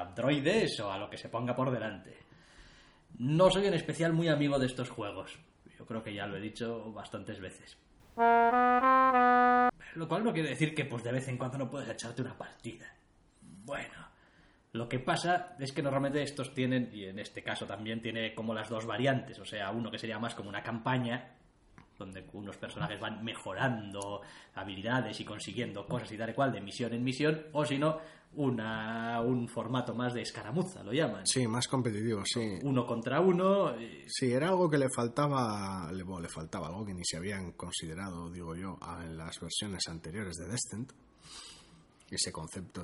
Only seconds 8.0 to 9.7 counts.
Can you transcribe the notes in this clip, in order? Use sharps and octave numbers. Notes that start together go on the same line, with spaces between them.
A#3
B3
C4
B3